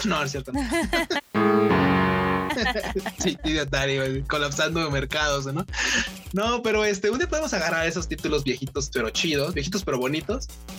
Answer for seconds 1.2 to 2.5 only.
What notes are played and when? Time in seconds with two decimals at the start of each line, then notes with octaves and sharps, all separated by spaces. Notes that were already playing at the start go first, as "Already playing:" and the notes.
1.34 A2 G#3
1.69 C#2 F#2 F#3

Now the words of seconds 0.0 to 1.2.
No, es cierto.